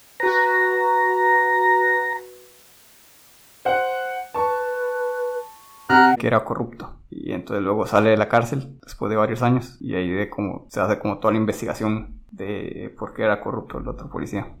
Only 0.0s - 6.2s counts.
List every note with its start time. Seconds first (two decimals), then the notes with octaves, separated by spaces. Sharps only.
0.20 F#4 B4 A#5
3.65 C5 F#5
4.34 B4 A5 C#6
5.89 C3 F#5 A#5 F6 F#6